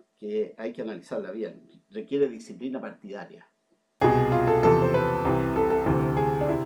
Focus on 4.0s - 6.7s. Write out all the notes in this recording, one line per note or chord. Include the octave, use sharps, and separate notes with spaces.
C2 B2 G#4
F4
A4
E2 C3 F3 A4
C5
B4
C2 C3 E3
A4
A4
D2 C3 E3
G#4
D4
C3 E4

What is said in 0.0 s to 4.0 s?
Que hay que analizarla bien. Requiere disciplina partidaria.